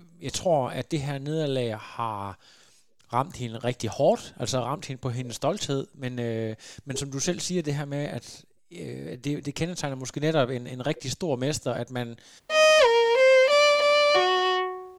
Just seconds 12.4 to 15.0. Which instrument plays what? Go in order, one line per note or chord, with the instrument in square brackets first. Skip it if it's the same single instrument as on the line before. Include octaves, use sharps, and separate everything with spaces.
[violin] D#5
A#4
C5
D5
D5
F#4